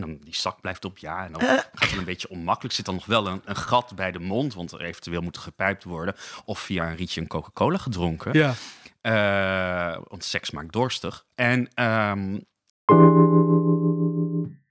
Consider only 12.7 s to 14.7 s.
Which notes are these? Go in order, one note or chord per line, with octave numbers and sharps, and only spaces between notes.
E3 D4 G4 G#4 C6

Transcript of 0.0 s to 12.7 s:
Dan die zak blijft op ja. En dan gaat het een beetje onmakkelijk. Zit dan nog wel een, een gat bij de mond, want er eventueel moet gepijpt worden. Of via een rietje een Coca-Cola gedronken. Ja. Eh, want seks maakt dorstig. En, ehm,